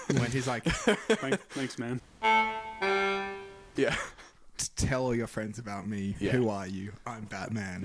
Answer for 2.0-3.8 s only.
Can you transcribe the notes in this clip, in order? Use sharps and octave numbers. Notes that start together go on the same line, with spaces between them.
A3
G3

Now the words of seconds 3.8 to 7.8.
yeah. tell all your friends about me. Yeah. Who are you? I'm Batman.